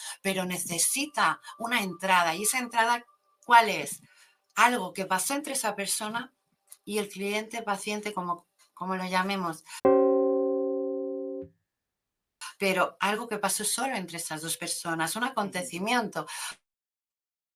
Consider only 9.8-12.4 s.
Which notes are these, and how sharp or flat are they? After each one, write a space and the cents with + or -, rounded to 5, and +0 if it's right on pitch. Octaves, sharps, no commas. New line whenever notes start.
C#4 +0 G4 -30 C5 +5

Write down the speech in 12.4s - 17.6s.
pero algo que pasó solo entre esas dos personas, un acontecimiento,